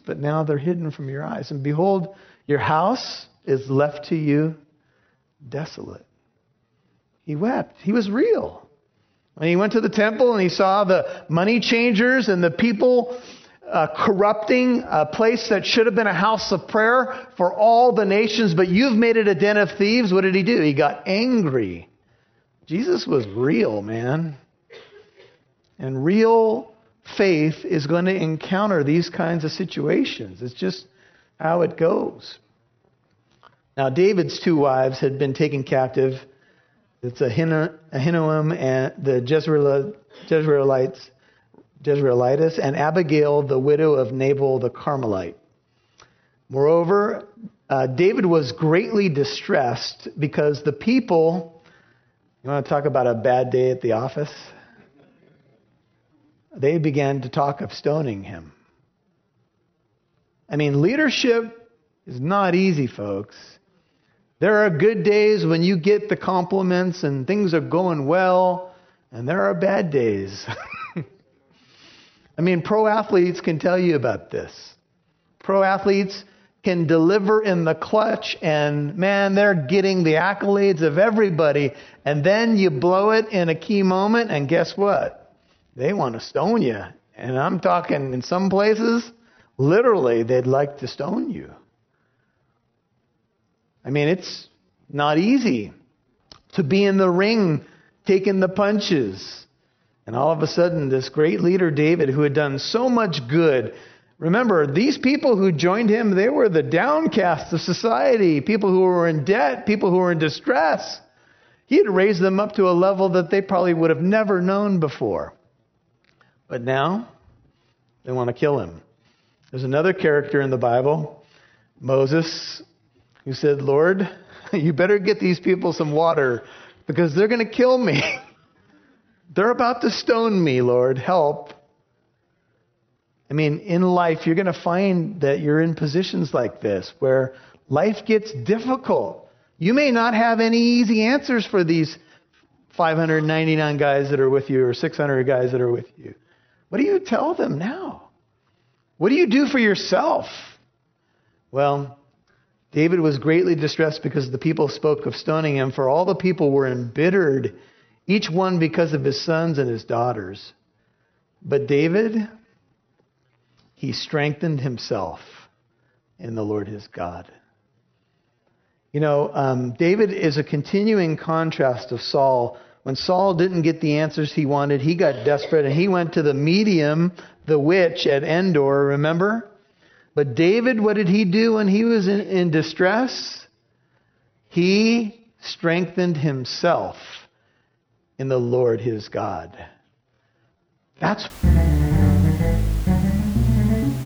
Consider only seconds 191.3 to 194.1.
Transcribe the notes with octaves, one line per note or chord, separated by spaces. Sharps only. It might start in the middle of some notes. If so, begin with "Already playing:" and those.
D2 C3 F3
E3
D3
D3
G1 F#2 D3 D#3
D3
D#3
G#1 G#2 E3
E1 D#2 C#3 F#3
G3
G#3
C2 B2 A#3
A3
G#3
A3
C3 C#4